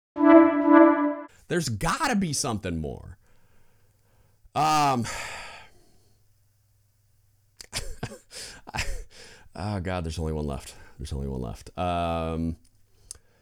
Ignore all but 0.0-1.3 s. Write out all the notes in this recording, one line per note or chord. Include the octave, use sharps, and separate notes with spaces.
D4 E4
D4 E4